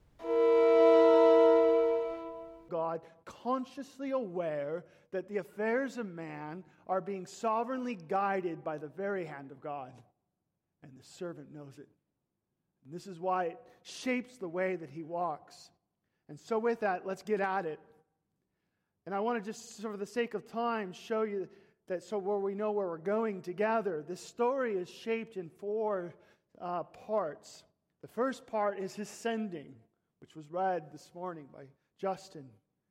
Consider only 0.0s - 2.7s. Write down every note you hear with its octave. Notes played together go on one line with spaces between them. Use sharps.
E4 A#4